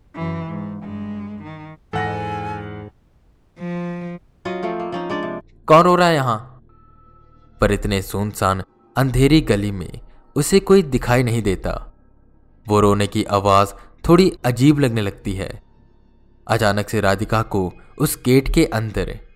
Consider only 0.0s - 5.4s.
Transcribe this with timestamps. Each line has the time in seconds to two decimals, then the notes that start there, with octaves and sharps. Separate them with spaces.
0.15 F#2 E3
0.47 G#2
0.83 G2 G#3
1.43 D#3
1.93 E2 G#2 A4 F#5 G#5 A#6
3.59 F3
4.45 F#3 C#4 F4 D#5
4.63 F3 A3 C4
4.79 A#3
4.92 F3 C#4 D#4
5.10 G#3 D4 D5
5.23 C3